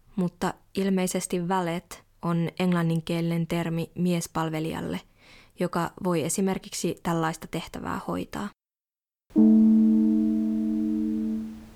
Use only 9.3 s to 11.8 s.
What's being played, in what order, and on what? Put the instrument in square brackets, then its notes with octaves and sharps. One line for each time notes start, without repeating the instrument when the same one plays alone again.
[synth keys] A3 D#4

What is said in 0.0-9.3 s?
mutta ilmeisesti valet on englanninkielinen termi miespalvelijalle– joka voi esimerkiksi tällaista tehtävää hoitaa.